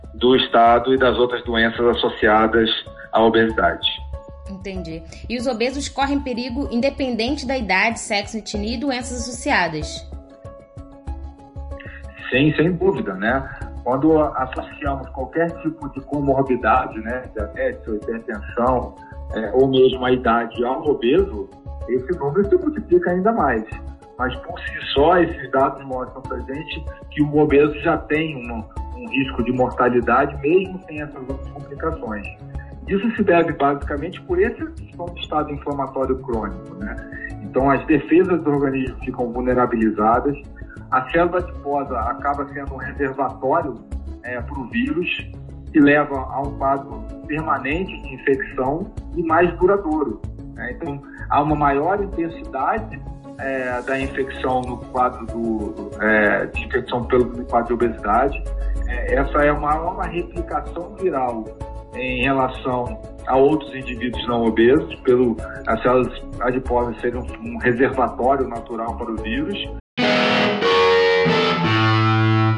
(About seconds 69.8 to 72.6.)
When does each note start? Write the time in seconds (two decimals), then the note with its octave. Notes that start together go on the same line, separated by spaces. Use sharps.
69.99 G#3 B3
70.63 A#4 C#5
71.25 E2 A4
71.64 A2